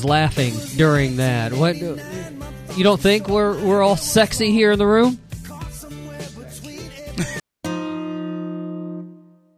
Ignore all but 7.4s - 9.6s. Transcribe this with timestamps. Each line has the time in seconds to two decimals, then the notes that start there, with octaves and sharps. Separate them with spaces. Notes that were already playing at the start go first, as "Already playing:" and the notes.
7.64 F3 D#4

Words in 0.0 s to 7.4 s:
laughing during that. What? You don't think we're we're all sexy here in the room?